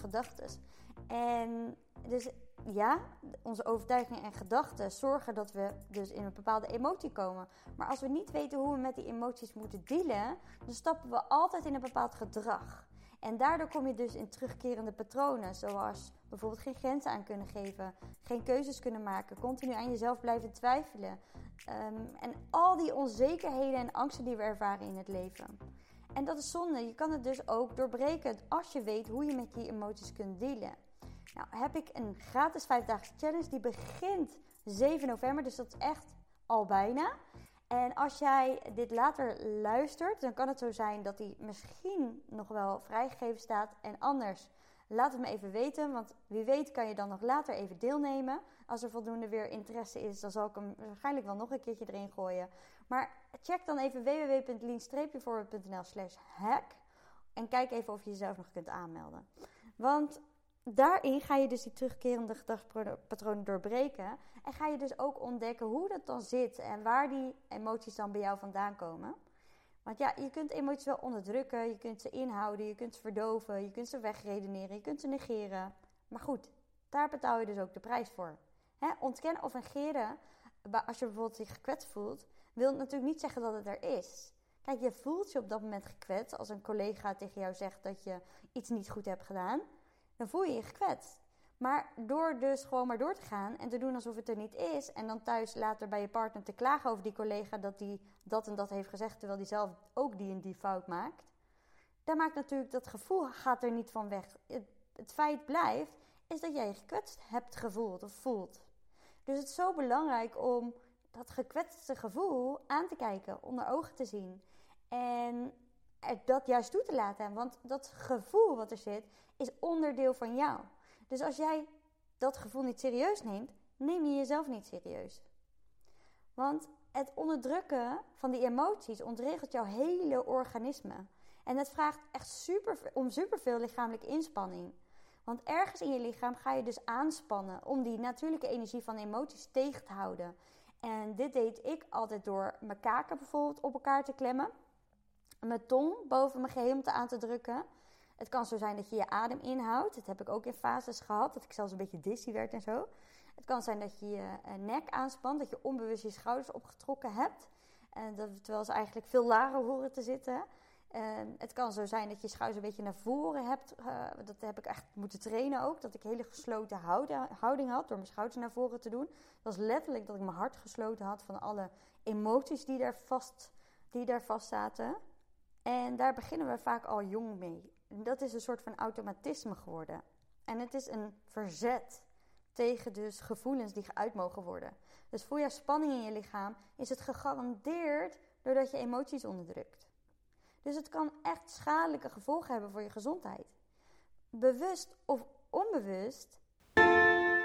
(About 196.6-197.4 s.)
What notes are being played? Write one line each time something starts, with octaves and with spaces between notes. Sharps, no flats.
F4 A4 A6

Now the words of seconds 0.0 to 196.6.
gedachten. En dus ja, onze overtuigingen en gedachten zorgen dat we dus in een bepaalde emotie komen. Maar als we niet weten hoe we met die emoties moeten dealen, dan stappen we altijd in een bepaald gedrag. En daardoor kom je dus in terugkerende patronen, zoals bijvoorbeeld geen grenzen aan kunnen geven, geen keuzes kunnen maken, continu aan jezelf blijven twijfelen. Ehm, en al die onzekerheden en angsten die we ervaren in het leven. En dat is zonde. Je kan het dus ook doorbreken als je weet hoe je met die emoties kunt dealen. Nou, heb ik een gratis vijfdaagse challenge die begint 7 november, dus dat is echt al bijna. En als jij dit later luistert, dan kan het zo zijn dat die misschien nog wel vrijgegeven staat. En anders, laat het me even weten. Want wie weet kan je dan nog later even deelnemen. Als er voldoende weer interesse is, dan zal ik hem waarschijnlijk wel nog een keertje erin gooien. Maar check dan even www.lean-voorbeeld.nl slash hack. En kijk even of je jezelf nog kunt aanmelden. Want daarin ga je dus die terugkerende gedragspatronen doorbreken. En ga je dus ook ontdekken hoe dat dan zit en waar die emoties dan bij jou vandaan komen. Want ja, je kunt emoties wel onderdrukken, je kunt ze inhouden, je kunt ze verdoven, je kunt ze wegredeneren, je kunt ze negeren. Maar goed, daar betaal je dus ook de prijs voor. ontkennen of negeren, als je bijvoorbeeld zich gekwetst voelt, wil natuurlijk niet zeggen dat het er is. Kijk, je voelt je op dat moment gekwetst als een collega tegen jou zegt dat je iets niet goed hebt gedaan dan voel je je gekwetst. Maar door dus gewoon maar door te gaan en te doen alsof het er niet is. En dan thuis later bij je partner te klagen over die collega dat die dat en dat heeft gezegd. Terwijl die zelf ook die en die fout maakt. Dan maakt natuurlijk dat gevoel gaat er niet van weg. Het, feit blijft is dat jij je gekwetst hebt gevoeld of voelt. Dus het is zo belangrijk om dat gekwetste gevoel aan te kijken, onder ogen te zien. En dat juist toe te laten. Want dat gevoel wat er zit, is onderdeel van jou. Dus als jij dat gevoel niet serieus neemt, neem je jezelf niet serieus. Want het onderdrukken van die emoties ontregelt jouw hele organisme. En het vraagt echt super, om superveel lichamelijke inspanning. Want ergens in je lichaam ga je dus aanspannen om die natuurlijke energie van emoties tegen te houden. En dit deed ik altijd door mijn kaken bijvoorbeeld op elkaar te klemmen mijn tong boven mijn gehemelte aan te drukken. Het kan zo zijn dat je je adem inhoudt. Dat heb ik ook in fases gehad, dat ik zelfs een beetje dizzy werd en zo. Het kan zijn dat je je eh, nek aanspant, dat je onbewust je schouders opgetrokken hebt. En dat, terwijl ze eigenlijk veel lager horen te zitten. En het kan zo zijn dat je schouders een beetje naar voren hebt. Uh, dat heb ik echt moeten trainen ook. Dat ik hele gesloten houding had door mijn schouders naar voren te doen. Dat was letterlijk dat ik mijn hart gesloten had van alle emoties die daar vast, die daar vast zaten. En daar beginnen we vaak al jong mee. Dat is een soort van automatisme geworden. En het is een verzet tegen dus gevoelens die geuit mogen worden. Dus voel je spanning in je lichaam, is het gegarandeerd doordat je emoties onderdrukt. Dus het kan echt schadelijke gevolgen hebben voor je gezondheid. Bewust of onbewust